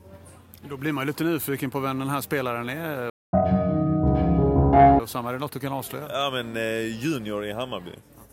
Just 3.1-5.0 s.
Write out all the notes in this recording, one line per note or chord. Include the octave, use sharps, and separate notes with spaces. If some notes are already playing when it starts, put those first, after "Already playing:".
F#2 D#5 F#5
F#2
D#3
D#3
C#2
F3
C#3
C#2
C#3 F5 G#5